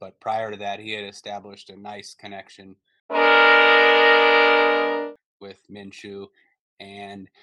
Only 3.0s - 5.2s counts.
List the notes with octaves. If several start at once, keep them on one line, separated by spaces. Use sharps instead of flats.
G#3 B3 D4 A#4